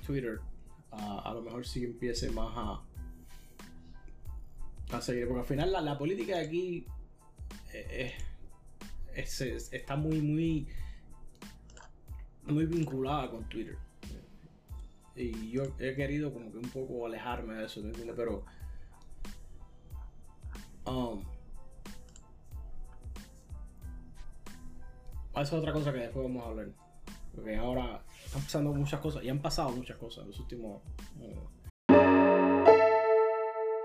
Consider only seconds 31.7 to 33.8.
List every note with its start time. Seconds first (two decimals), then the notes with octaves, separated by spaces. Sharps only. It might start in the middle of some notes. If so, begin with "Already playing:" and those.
31.89 F#2 G#4 D5
32.66 A4 E5